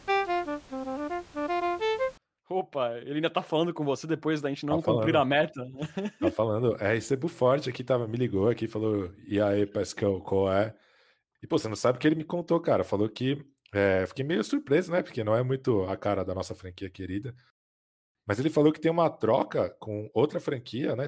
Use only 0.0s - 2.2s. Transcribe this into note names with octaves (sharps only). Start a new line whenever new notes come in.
G4
F4
D4
C4
C4
D4
F4
D4
F4
F4
A4
C5